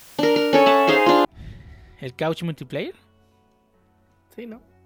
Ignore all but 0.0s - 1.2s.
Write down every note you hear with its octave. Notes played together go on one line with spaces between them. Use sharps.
D4 A#4
A#4
C#4 A4 C#5
E5 F#5 A5
D#4 G#4 C5 F5
D4 F4